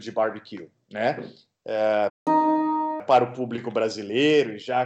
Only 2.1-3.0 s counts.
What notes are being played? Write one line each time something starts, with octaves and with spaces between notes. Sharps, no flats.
D#4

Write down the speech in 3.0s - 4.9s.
para o público brasileiro, já